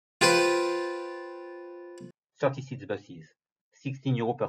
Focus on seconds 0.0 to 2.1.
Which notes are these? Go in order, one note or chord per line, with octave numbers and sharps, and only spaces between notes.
F4 G4 B4 C5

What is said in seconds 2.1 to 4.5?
36 buses, 16 euro per